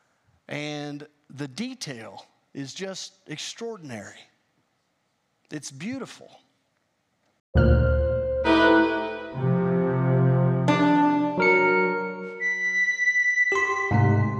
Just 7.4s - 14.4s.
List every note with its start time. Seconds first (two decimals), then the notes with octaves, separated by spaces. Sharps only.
7.55 D2 A#2 C5 F6
8.45 A3 D#4 E4 G4 B4
9.36 C3 F3
10.68 D4
11.38 F#3 A#4 C#7
12.40 B6
13.52 G4 C6
13.91 G#2 C3 A3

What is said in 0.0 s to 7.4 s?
And the detail is just extraordinary. It's beautiful